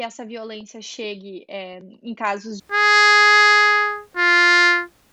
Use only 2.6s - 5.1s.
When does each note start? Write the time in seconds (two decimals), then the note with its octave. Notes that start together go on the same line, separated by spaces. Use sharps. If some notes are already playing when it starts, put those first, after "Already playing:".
2.72 G#4
4.17 F4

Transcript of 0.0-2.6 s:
essa violência chegue é, em casos